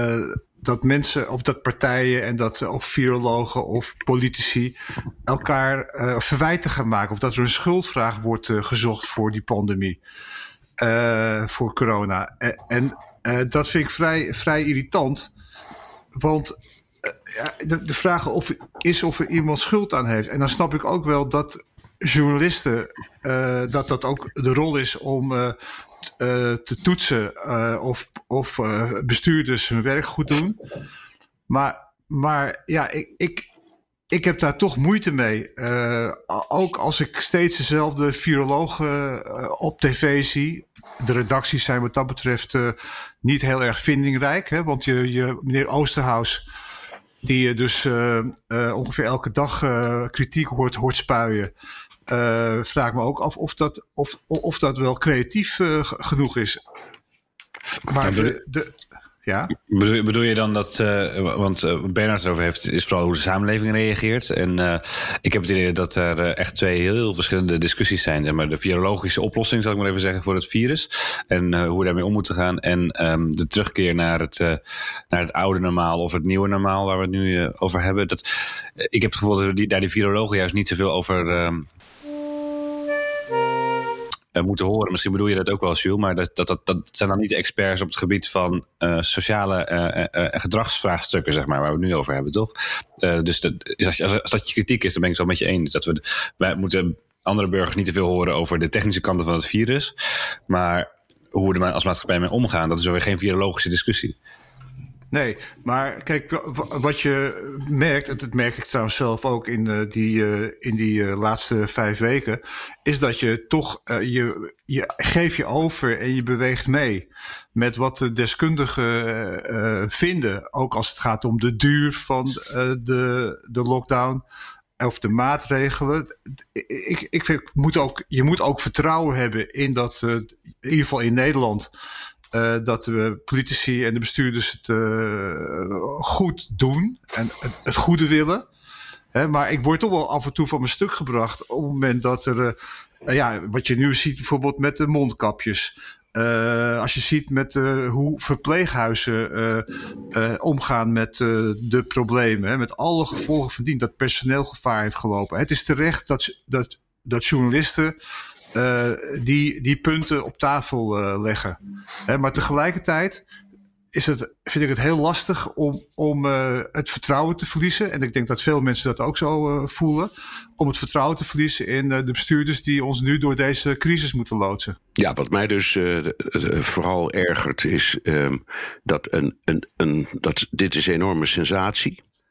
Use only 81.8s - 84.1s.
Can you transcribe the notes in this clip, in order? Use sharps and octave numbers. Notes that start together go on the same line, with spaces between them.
D4
D5
C3 A#4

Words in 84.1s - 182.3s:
moeten horen. Misschien bedoel je dat ook wel, Jules, maar dat, dat, dat, dat zijn dan niet experts op het gebied van uh, sociale uh, gedragsvraagstukken, zeg maar, waar we het nu over hebben, toch? dus dat, als, als, dat je kritiek is, dan ben ik het wel met je eens. Dat we, wij moeten andere burgers niet te veel horen over de technische kanten van het virus, maar hoe we er als maatschappij mee omgaan, dat is weer geen virologische discussie. Nee, maar kijk, wat je merkt, en dat merk ik trouwens zelf ook in uh, die, uh, in die uh, laatste vijf weken, is dat je toch, je, je geeft je over en je beweegt mee met wat de deskundigen vinden. Ook als het gaat om de duur van de, de lockdown of de maatregelen. Ik, ik vind, moet ook, je moet ook vertrouwen hebben in dat, in ieder geval in Nederland, uh, dat de politici en de bestuurders het uh, goed doen en het, het goede willen. Hè, maar ik word toch wel af en toe van mijn stuk gebracht op het moment dat er, uh, ja, wat je nu ziet bijvoorbeeld met de mondkapjes. als je ziet met hoe verpleeghuizen omgaan met de problemen, hè, met alle gevolgen van dien, dat personeel gevaar heeft gelopen. Het is terecht dat, dat, dat journalisten uh, die, die punten op tafel uh, leggen. Hè, maar tegelijkertijd is het, vind ik het heel lastig om, om uh, het vertrouwen te verliezen. En ik denk dat veel mensen dat ook zo voelen. Om het vertrouwen te verliezen in de bestuurders die ons nu door deze crisis moeten loodsen. Ja, wat mij dus vooral ergert is um, dat, een, een, een, dat dit is een enorme sensatie